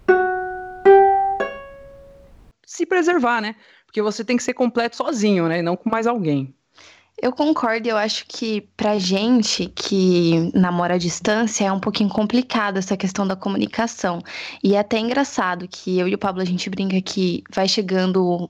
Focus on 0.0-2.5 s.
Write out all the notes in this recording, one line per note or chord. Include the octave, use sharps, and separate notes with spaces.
F#4
G4
C#5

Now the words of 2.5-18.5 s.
se preservar, né? Porque você tem que ser completo sozinho, né? E não com mais alguém. Eu concordo, eu acho que pra gente que namora à distância é um pouquinho complicado essa questão da comunicação. E é até engraçado que eu e o Pablo a gente brinca que vai chegando